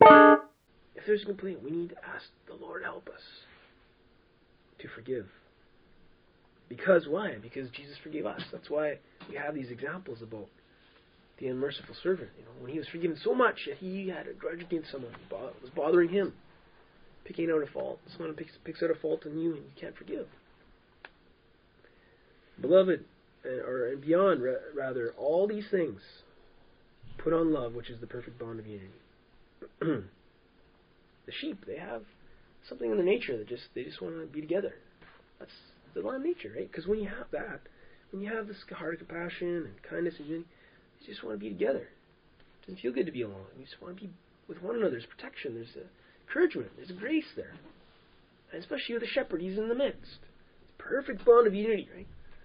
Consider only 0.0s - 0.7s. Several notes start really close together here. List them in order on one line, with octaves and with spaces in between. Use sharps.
A4 D#5 D4 G#4